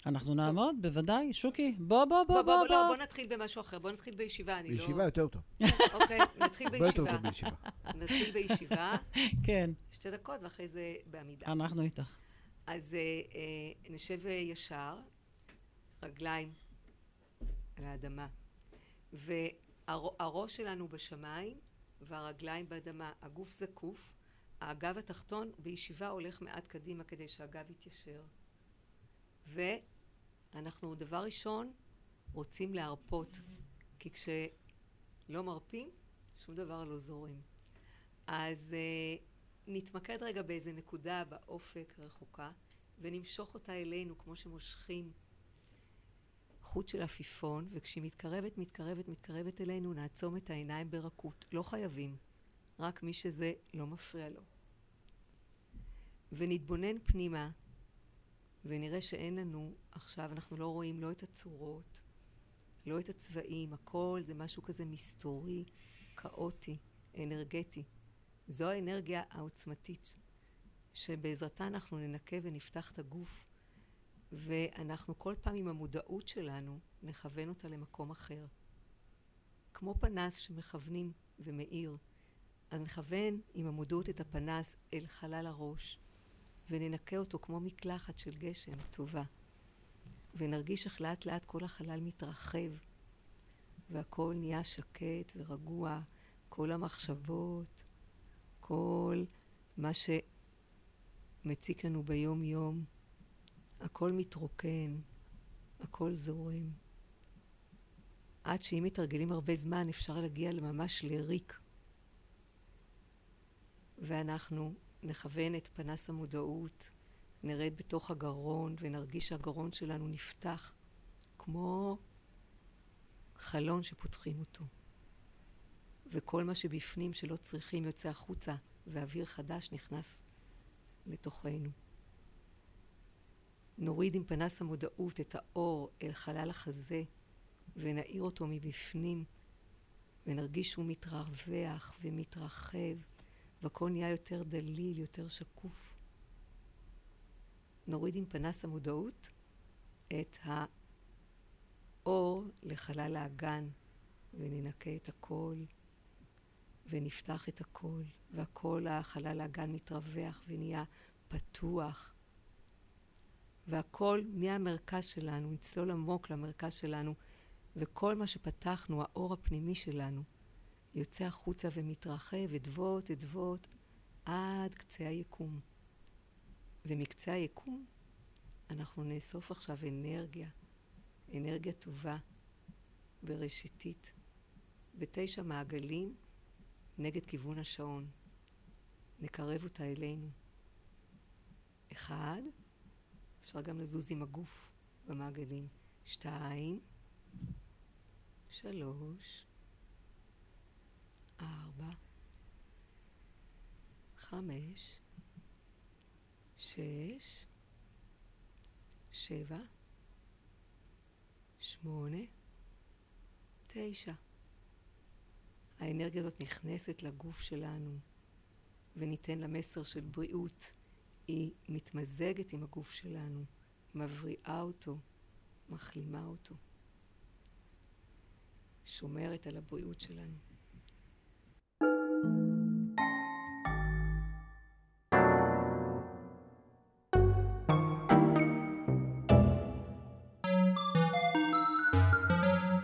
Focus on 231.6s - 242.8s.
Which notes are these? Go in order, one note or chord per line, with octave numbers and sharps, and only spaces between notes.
D#4 B4
E3 A3
C#4 G5 A5 C6 A#6
G#1 D#3 G5 D6 A6
F2 B2 F#3 A3 A#3 D4
G1 F#4
D#3 F3 C#6
D#3 G3 A#3 E4 G4
D#4 C#7
C2
C2 F2 B2 G#3 D5 E5
F#3
D6
E3
F5
D#4
E6
F#6
F#2
F6
F3
F#3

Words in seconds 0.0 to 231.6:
אנחנו נעמוד, בוודאי. שוקי, בוא, בוא, בוא, בוא. בוא, בוא, בוא נתחיל במשהו אחר, בוא נתחיל בישיבה, אני לא... בישיבה יותר טוב. אוקיי, נתחיל בישיבה. נתחיל בישיבה, כן, שתי דקות, ואחרי זה בעמידה. אנחנו איתך. אז אה, אה, נשב אה, ישר, רגליים על האדמה, והראש שלנו בשמיים והרגליים באדמה, הגוף זקוף, הגב התחתון בישיבה הולך מעט קדימה כדי שהגב יתיישר. ואנחנו דבר ראשון רוצים להרפות, כי כשלא מרפים, שום דבר לא זורם. אז uh, נתמקד רגע באיזה נקודה באופק רחוקה, ונמשוך אותה אלינו כמו שמושכים חוט של עפיפון, וכשהיא מתקרבת, מתקרבת, מתקרבת אלינו, נעצום את העיניים ברכות. לא חייבים, רק מי שזה לא מפריע לו. ונתבונן פנימה, ונראה שאין לנו עכשיו, אנחנו לא רואים לא את הצורות, לא את הצבעים, הכל זה משהו כזה מסתורי, כאוטי, אנרגטי. זו האנרגיה העוצמתית שבעזרתה אנחנו ננקה ונפתח את הגוף ואנחנו כל פעם עם המודעות שלנו נכוון אותה למקום אחר. כמו פנס שמכוונים ומאיר, אז נכוון עם המודעות את הפנס אל חלל הראש וננקה אותו כמו מקלחת של גשם טובה ונרגיש איך לאט לאט כל החלל מתרחב והכל נהיה שקט ורגוע, כל המחשבות, כל מה שמציק לנו ביום יום, הכל מתרוקן, הכל זורם. עד שאם מתרגלים הרבה זמן אפשר להגיע ממש לריק. ואנחנו נכוון את פנס המודעות, נרד בתוך הגרון ונרגיש שהגרון שלנו נפתח כמו חלון שפותחים אותו. וכל מה שבפנים שלא צריכים יוצא החוצה, ואוויר חדש נכנס לתוכנו. נוריד עם פנס המודעות את האור אל חלל החזה, ונאיר אותו מבפנים, ונרגיש שהוא מתרווח ומתרחב, והכל נהיה יותר דליל, יותר שקוף. נוריד עם פנס המודעות את האור לחלל האגן, וננקה את הכל, ונפתח את הכל, והכל החלל האגן מתרווח ונהיה פתוח. והכל מהמרכז שלנו, נצלול עמוק למרכז שלנו, וכל מה שפתחנו, האור הפנימי שלנו, יוצא החוצה ומתרחב, אדוות, אדוות, עד קצה היקום. ומקצה היקום אנחנו נאסוף עכשיו אנרגיה, אנרגיה טובה וראשיתית, בתשע מעגלים נגד כיוון השעון. נקרב אותה אלינו, אחד, אפשר גם לזוז עם הגוף במעגלים. שתיים, שלוש, ארבע, חמש, שש, שבע, שמונה, תשע. האנרגיה הזאת נכנסת לגוף שלנו וניתן לה מסר של בריאות. היא מתמזגת עם הגוף שלנו, מבריאה אותו, מחלימה אותו, שומרת על הבריאות שלנו.